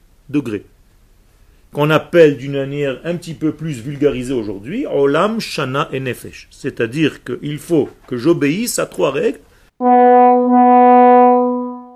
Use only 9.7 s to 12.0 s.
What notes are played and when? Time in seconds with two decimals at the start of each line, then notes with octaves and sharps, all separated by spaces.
9.81 B3
10.47 B3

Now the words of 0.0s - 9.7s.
degrés. Qu'on appelle d'une manière un petit peu plus vulgarisée aujourd'hui, Olam, Shana et Nefesh. C'est-à-dire qu'il faut que j'obéisse à trois règles.